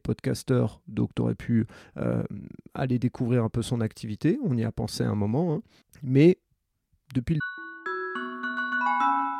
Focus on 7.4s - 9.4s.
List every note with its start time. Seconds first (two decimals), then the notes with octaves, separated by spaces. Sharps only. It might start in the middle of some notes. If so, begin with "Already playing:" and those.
Already playing: C#6 F#6
7.58 E4
7.86 F#4 E6 G#6
8.15 B3 C#6 F#6
8.43 B3 C#6 F#6
8.57 C#6 F#6
8.72 B3 C#6 F#6
8.81 B5
8.86 G#5 C#6
9.00 C#4 B5 E6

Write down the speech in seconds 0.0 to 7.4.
podcasteur, donc tu aurais pu euh, aller découvrir un peu son activité, on y a pensé un moment, hein. mais depuis le